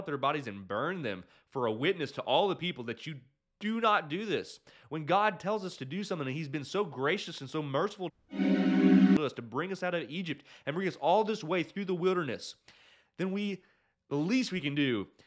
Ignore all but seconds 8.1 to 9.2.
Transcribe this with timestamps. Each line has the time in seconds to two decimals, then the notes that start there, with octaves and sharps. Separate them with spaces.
8.27 F#3 G3 C4 C#4 D#4 F#5